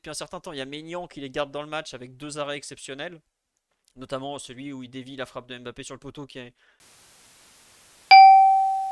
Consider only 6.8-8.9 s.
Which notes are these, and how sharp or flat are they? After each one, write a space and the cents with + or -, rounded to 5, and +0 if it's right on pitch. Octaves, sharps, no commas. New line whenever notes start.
G5 -25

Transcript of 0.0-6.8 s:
depuis un certain temps. Il y a Maignan qui les garde dans le match avec deux arrêts exceptionnels, notamment celui où il dévie la frappe de Mbappé sur le poteau qui est,